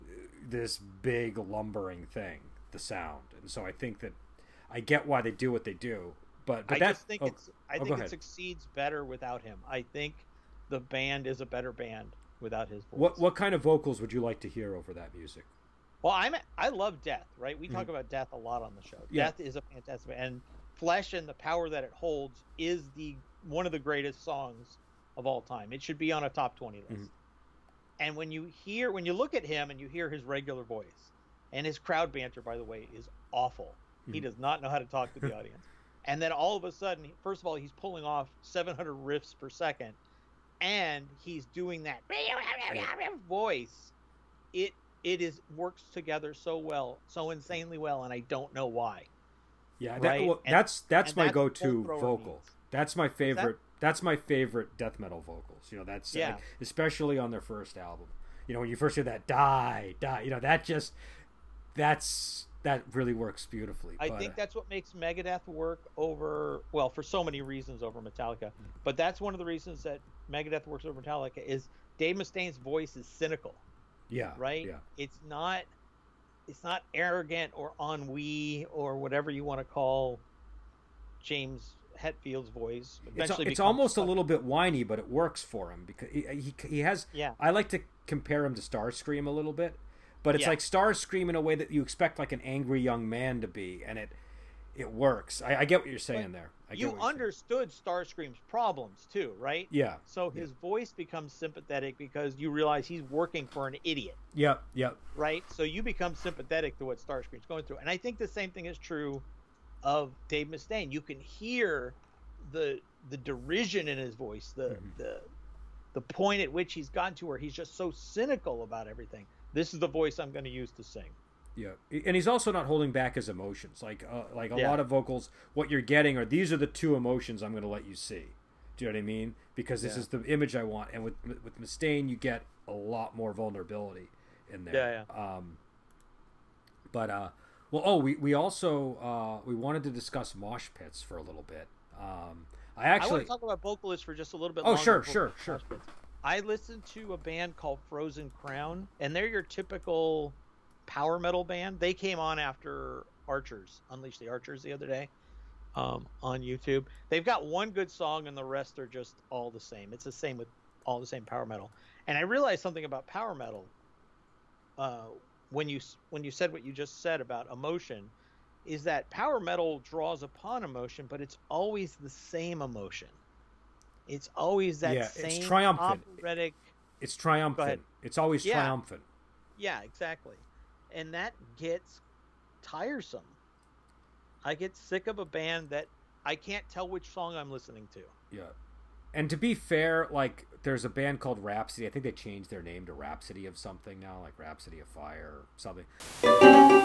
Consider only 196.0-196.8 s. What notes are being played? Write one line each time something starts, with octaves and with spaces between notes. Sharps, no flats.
B4 D5
C4 C#4 G4
C#4
G4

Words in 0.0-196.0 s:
this big lumbering thing, the sound, and so I think that I get why they do what they do. But but I just think oh, it's I oh, think it succeeds better without him. I think the band is a better band without his voice. What what kind of vocals would you like to hear over that music? Well, I'm I love Death, right? We talk about Death a lot on the show. Mm-hmm. Yeah. Death is a fantastic, and Flesh and the power that it holds is the one of the greatest songs of all time. It should be on a top 20 list. Mm-hmm. And when you hear when you look at him and you hear his regular voice and his crowd banter by the way is awful. Mm-hmm. He does not know how to talk to the audience. And then all of a sudden, first of all, he's pulling off 700 riffs per second and he's doing that voice. It it is works together so well, so insanely well, and I don't know why. Yeah, that, right? well, that's that's my that's go-to vocal. Means. That's my favorite. That? That's my favorite death metal vocals. You know, that's yeah. Like, especially on their first album. You know, when you first hear that die, die, you know, that just that's that really works beautifully. I but, think uh, that's what makes Megadeth work over well, for so many reasons over Metallica. Mm-hmm. But that's one of the reasons that Megadeth works over Metallica is Dave Mustaine's voice is cynical. Yeah. Right? Yeah. It's not it's not arrogant or ennui or whatever you want to call James Hetfield's voice. Eventually it's, it's almost a little bit whiny, but it works for him because he, he, he has. Yeah. I like to compare him to Starscream a little bit, but it's yeah. like Starscream in a way that you expect like an angry young man to be, and it it works. I, I get what you're saying but there. I you understood Starscream's problems too, right? Yeah. So his yeah. voice becomes sympathetic because you realize he's working for an idiot. Yep. Yep. Right. So you become sympathetic to what Starscream's going through, and I think the same thing is true of Dave Mustaine. You can hear the the derision in his voice, the mm-hmm. the the point at which he's gotten to where he's just so cynical about everything. This is the voice I'm going to use to sing. Yeah, and he's also not holding back his emotions. Like uh, like a yeah. lot of vocals, what you're getting are these are the two emotions I'm going to let you see. Do you know what I mean? Because this yeah. is the image I want. And with with Mustaine, you get a lot more vulnerability in there. Yeah, yeah. Um, but uh, well, oh, we we also uh, we wanted to discuss mosh pits for a little bit. Um, I actually I want to talk about vocalists for just a little bit. Oh, sure, sure, sure. I listened to a band called Frozen Crown, and they're your typical power metal band. They came on after Archers, Unleash the Archers, the other day um, on YouTube. They've got one good song, and the rest are just all the same. It's the same with all the same power metal. And I realized something about power metal uh, when you when you said what you just said about emotion, is that power metal draws upon emotion, but it's always the same emotion. It's always that yeah, same it's triumphant. operatic. It's triumphant. It's always yeah. triumphant. Yeah, exactly and that gets tiresome. I get sick of a band that I can't tell which song I'm listening to. Yeah. And to be fair, like there's a band called Rhapsody. I think they changed their name to Rhapsody of something now, like Rhapsody of Fire or something.